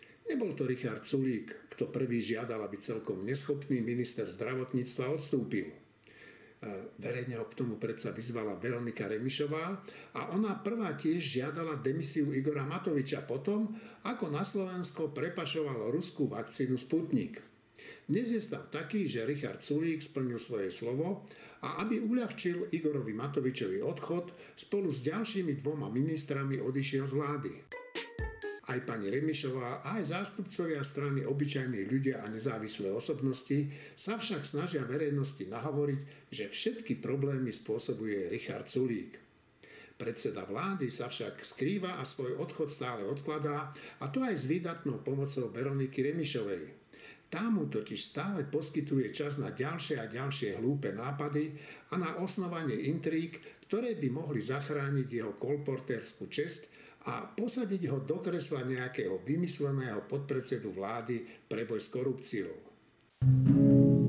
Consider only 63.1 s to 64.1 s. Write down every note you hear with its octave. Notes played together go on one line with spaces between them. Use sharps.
C3
E3 G#3 C#4
B2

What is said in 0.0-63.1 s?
Nebol to Richard Sulík, kto prvý žiadal, aby celkom neschopný minister zdravotníctva odstúpil. E, verejne ho k tomu predsa vyzvala Veronika Remišová a ona prvá tiež žiadala demisiu Igora Matoviča potom, ako na Slovensko prepašovalo ruskú vakcínu Sputnik. Dnes je stav taký, že Richard Sulík splnil svoje slovo a aby uľahčil Igorovi Matovičovi odchod, spolu s ďalšími dvoma ministrami odišiel z vlády. Aj pani Remišová aj zástupcovia strany obyčajní ľudia a nezávislé osobnosti sa však snažia verejnosti nahovoriť, že všetky problémy spôsobuje Richard Sulík. Predseda vlády sa však skrýva a svoj odchod stále odkladá, a to aj s výdatnou pomocou Veroniky Remišovej. Tá mu totiž stále poskytuje čas na ďalšie a ďalšie hlúpe nápady a na osnovanie intrík, ktoré by mohli zachrániť jeho kolportérskú česť a posadiť ho do kresla nejakého vymysleného podpredsedu vlády pre boj s korupciou.